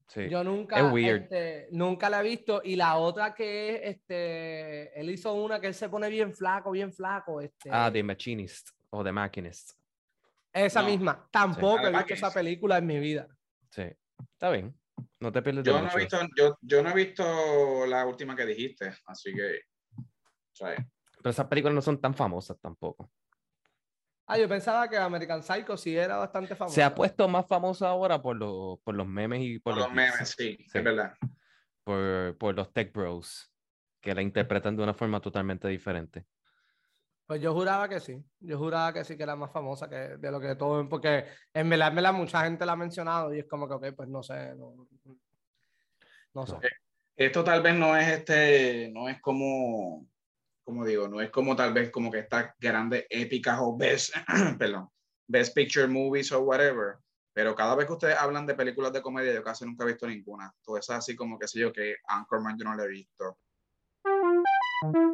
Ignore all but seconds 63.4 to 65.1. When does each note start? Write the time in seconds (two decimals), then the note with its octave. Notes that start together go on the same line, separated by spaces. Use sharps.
64.05 G4
64.23 F4
64.45 G5
64.61 B5
64.82 D#3
64.94 E4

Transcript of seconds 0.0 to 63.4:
Sí. Yo nunca, Es weird. este, nunca la he visto. Y la otra que es, este, él hizo una que él se pone bien flaco, bien flaco. Este, Ah, The Machinist o The Machinist. esa no. misma. Tampoco Sí. he visto esa película en mi vida. Sí. Está bien. No te pierdes de Yo no, mucho. he visto, yo, yo no he visto la última que dijiste, así que. Pero esas películas no son tan famosas tampoco. Ah, yo pensaba que American Psycho sí era bastante famosa. Se ha puesto más famosa ahora por, los por los memes y por, Por los memes, sí, Sí. es verdad. por, por los tech bros, que la interpretan de una forma totalmente diferente. Pues yo juraba que sí. Yo juraba que sí que era más famosa que de lo que todo. Porque en verdad, en verdad, mucha gente la ha mencionado y es como que, ok, pues no sé. No, no sé. No. Esto tal vez no es este, no es como, como digo, no es como tal vez como que estas grandes épicas o best, perdón, best picture movies o whatever. Pero cada vez que ustedes hablan de películas de comedia, yo casi nunca he visto ninguna. Todo es así como que sé yo que Anchorman yo no lo he visto.